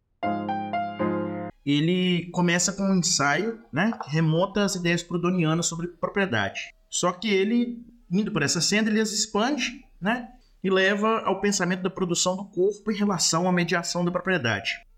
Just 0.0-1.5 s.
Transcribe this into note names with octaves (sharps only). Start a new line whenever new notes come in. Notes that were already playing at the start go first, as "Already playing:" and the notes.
G#2 F3 G#3 F5
G5
F5
G#2 F3 G#3